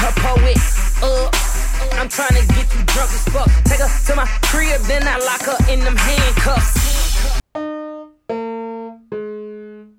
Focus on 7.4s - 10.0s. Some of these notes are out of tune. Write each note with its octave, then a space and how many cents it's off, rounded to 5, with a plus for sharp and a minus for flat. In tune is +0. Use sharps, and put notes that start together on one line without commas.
D#4 -35
A#3 -45
G#3 +30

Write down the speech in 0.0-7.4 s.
her pour it up. I'm trying to get you drunk as fuck. Take her to my crib, then I lock her in them handcuffs.